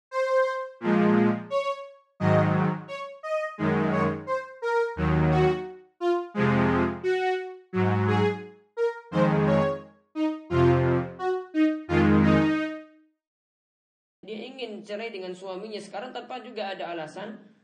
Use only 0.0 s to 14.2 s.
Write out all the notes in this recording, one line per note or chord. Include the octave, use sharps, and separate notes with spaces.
C5
A#2 F3 G#3
C#5
G#2 D#3 F#3 D#5
C#5
D#5
F#2 D#3 G#3
C#5
C5
A#4
D#2 D#3 F#3
F#4
F4
F2 C3 F3 G#3
F#4
G#2 F#3
G#4
A#4
F2 D#3 G#3 C5
C#5
D#4
F2 C3 F3 F4
F#4
D#4
F2 D#3 G#3 F4
D#4